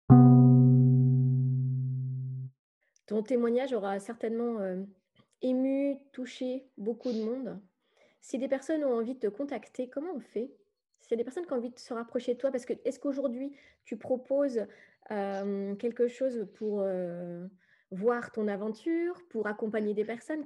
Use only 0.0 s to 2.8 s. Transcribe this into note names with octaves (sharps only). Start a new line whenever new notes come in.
C3 B3